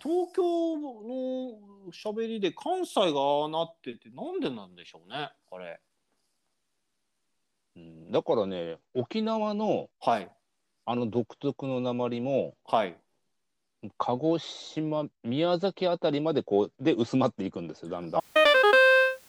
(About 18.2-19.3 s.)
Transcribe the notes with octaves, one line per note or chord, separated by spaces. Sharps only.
D#5
D5
C5
G#4
C5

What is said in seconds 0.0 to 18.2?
東京の喋りで関西がああなっててなんでなんでしょうねあれ。うん、だからね、沖縄のはい。あの独特の鉛も、はい鹿児島、宮崎あたりまでこう、で薄まっていくんですよ、だんだん。